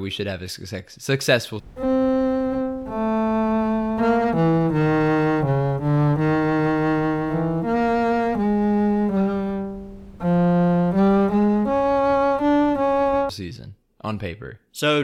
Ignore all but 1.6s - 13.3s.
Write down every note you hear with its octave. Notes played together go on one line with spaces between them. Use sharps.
C4
A3
A#3
E3
D#3
C#3
D3
D#3
E3
A#3
G#3
G3
F3
G3
G#3
C#4
D4
C#4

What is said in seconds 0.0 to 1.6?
we should have a success, successful